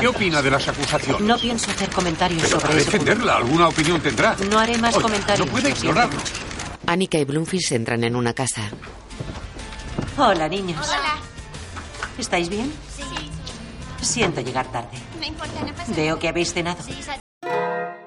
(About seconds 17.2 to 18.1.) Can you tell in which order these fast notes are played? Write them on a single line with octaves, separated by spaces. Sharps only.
F4 B4 F3 G#3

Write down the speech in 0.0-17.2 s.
¿Qué opina de las acusaciones? No pienso hacer comentarios Pero sobre eso. defenderla, alguna opinión tendrá. No haré más comentarios. No puede ignorarlo. Annika y Bloomfield entran en una casa. Hola, niños. ¿Estáis bien? Siento llegar tarde. No importa, no pasa Veo que habéis cenado.